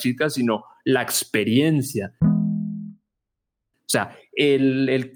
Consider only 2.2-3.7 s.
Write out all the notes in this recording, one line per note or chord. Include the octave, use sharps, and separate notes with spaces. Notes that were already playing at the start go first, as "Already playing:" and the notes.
E3 G#3 B3